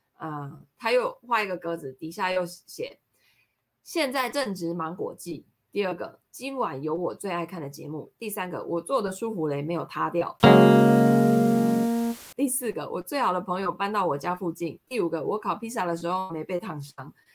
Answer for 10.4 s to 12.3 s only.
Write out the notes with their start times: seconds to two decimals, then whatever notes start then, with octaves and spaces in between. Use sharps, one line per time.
10.44 C#3 F#3 G#3 A#3